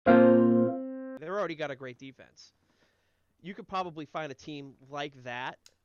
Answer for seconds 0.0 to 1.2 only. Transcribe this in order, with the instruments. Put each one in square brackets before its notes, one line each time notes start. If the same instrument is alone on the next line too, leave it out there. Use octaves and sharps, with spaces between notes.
[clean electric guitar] A#2 A#3 F4 C5 F5 [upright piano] C4